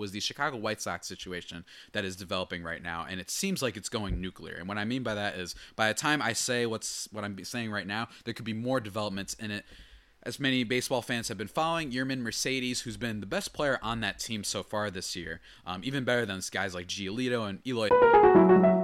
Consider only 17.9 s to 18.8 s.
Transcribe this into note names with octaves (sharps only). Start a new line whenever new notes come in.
B4
A#4
G#4
F#4
F#3 E4
F#4
F#3
E5